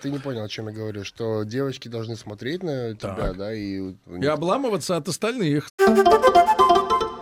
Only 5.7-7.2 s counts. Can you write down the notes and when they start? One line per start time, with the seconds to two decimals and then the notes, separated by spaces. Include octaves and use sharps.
5.79 G4
5.87 A3
5.96 G4
6.06 F4
6.10 D4 A4
6.23 C5
6.27 G4
6.35 F4 F5
6.47 A5
6.59 G4 C6
6.69 F4
6.75 G4 D6
6.90 A4 C6
7.01 A4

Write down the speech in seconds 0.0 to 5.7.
ты не понял, о чем я говорю, что девочки должны смотреть на тебя, Так. да, и у И них- обламываться от остальных,